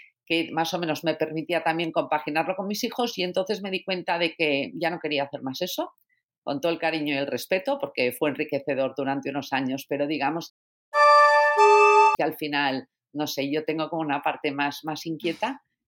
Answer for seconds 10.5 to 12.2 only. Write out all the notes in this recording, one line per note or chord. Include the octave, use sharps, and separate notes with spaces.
D5 A5 D6
G#4 A5 D6